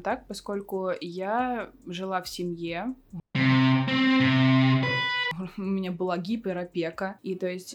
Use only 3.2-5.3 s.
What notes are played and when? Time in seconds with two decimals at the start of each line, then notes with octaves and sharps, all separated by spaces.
3.36 C3
3.88 C4
4.20 C3
4.83 B4